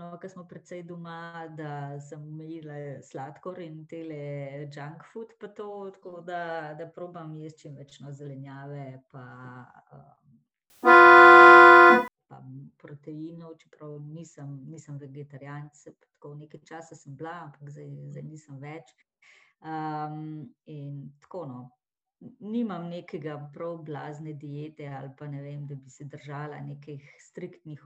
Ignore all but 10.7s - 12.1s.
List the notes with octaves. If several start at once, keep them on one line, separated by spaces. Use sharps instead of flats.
B3 F4 B4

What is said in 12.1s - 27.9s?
pa proteinov, čeprav nisem, nisem vegetarijanc, tako nekaj časa sem bila, ampak zdaj, zdaj nisem več. Um, in tako no. Nimam nekega prav blazne diete, ali pa ne vem, da bi se držala nekih striktnih